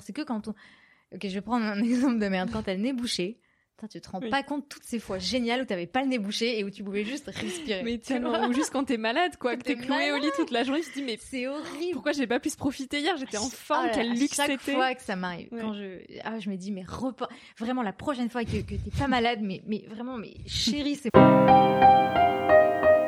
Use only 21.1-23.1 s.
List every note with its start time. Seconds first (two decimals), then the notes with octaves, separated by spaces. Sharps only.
21.14 C3 D#3 G3 C4 D#4 C5
21.48 G5
21.82 G5
22.16 F5
22.49 D#5
22.83 D#5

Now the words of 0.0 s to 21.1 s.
C'est que quand on, ok, je vais prendre un exemple de merde. Quand t'as le nez bouché, putain, tu te rends Oui. pas compte toutes ces fois géniales où t'avais pas le nez bouché et où tu pouvais juste respirer. Mais Tu tellement, ou juste quand t'es malade, quoi, que t'es cloué au lit toute la journée, tu te dis, mais c'est horrible. pourquoi j'ai pas pu se profiter hier? J'étais en forme, Ah quel là, luxe Chaque c'était. fois que ça m'arrive, Ouais. quand je, ah, je me dis, mais repas, vraiment la prochaine fois que, que t'es pas malade, mais, mais vraiment, mais chéris ces